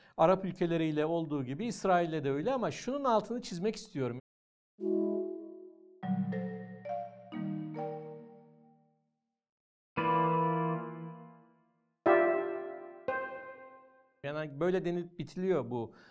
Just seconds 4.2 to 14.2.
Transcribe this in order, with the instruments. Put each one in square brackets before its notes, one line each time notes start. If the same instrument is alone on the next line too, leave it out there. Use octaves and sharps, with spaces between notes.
[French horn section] G#3 E4 [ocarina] F#4
[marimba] A#2 D3 F#3 G3
F#3 A4 C5 A#6
D5 F5
D#3 G3 A#3 D#4
A#3 A#4 D5 G5
[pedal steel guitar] E3 A#3 F4 B4 D5
[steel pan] F4 G4 D5 E5
C5